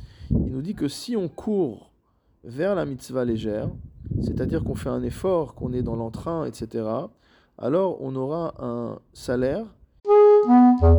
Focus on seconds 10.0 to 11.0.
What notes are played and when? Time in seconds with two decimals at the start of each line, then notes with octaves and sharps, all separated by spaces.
10.08 G#4
10.48 B3
10.82 E2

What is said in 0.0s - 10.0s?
Il nous dit que si on court vers la mitzvah légère, c'est-à-dire qu'on fait un effort, qu'on est dans l'entrain, etc., alors on aura un salaire